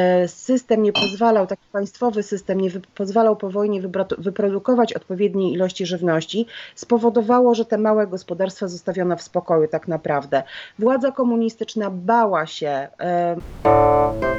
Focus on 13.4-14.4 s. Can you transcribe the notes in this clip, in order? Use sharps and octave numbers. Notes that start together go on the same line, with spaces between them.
A2 D3
C3 C5